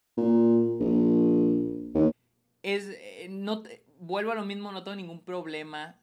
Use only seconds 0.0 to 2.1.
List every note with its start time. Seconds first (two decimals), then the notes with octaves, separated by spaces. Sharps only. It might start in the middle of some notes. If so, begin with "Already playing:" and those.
0.17 A#2
0.80 A#1
1.95 D#2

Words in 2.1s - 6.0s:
Es, eh, no vuelvo a lo mismo, no tengo ningún problema